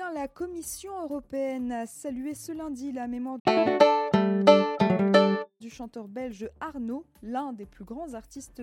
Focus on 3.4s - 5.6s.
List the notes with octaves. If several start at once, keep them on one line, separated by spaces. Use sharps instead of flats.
A3 F#4
E4
D4 F#4
D4 A4 D5
G3 A3
D4 A4 D5
G3 A3
F#3
G3
D4 A4 D5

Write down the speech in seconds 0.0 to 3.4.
la Commission européenne a salué ce lundi la mémoire